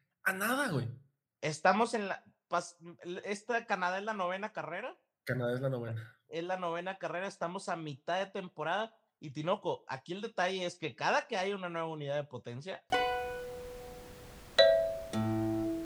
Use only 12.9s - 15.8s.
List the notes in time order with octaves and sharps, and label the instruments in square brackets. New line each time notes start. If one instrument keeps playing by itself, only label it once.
[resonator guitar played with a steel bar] B4 F#5
[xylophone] C5 C#5 E5
[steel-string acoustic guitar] A2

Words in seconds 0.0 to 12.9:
A nada, güey. Estamos en la. pas- Esta Canadá es la novena carrera. Canadá es la novena. Es la novena carrera. Estamos a mitad de temporada. Y Tinoco, aquí el detalle es que cada que hay una nueva unidad de potencia,